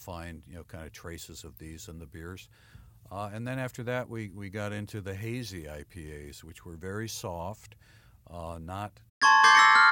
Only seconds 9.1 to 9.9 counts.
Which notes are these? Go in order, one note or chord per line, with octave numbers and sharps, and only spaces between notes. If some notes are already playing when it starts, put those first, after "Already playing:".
A5 C6 C#6 G#6 A6
C6 D6 G6 A6 C7
E6 A6 A#6 C7 C#7
F6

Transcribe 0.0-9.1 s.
find you know kind of traces of these in the beers. Uh, and then after that, we, we got into the hazy IPAs, which were very soft, uh, not